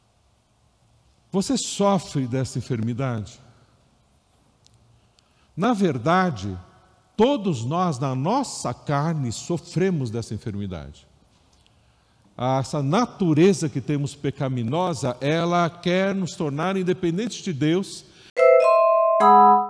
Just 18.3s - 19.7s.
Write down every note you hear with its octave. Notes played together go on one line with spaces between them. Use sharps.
B4 C5 E5 E6
D#5 E5 C6
G#3 G#4 F#5 B5 D#6 E6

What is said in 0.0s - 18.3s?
Você sofre dessa enfermidade? Na verdade, todos nós, na nossa carne, sofremos dessa enfermidade. Essa natureza que temos pecaminosa, ela quer nos tornar independentes de Deus,